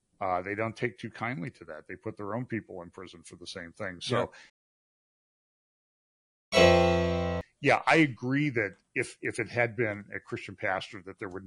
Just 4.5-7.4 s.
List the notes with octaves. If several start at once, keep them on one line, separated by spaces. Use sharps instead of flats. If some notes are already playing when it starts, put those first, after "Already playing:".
F2 C4 B4 E5 C#6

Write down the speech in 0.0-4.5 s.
uh, they don't take too kindly to that. They put their own people in prison for the same thing. So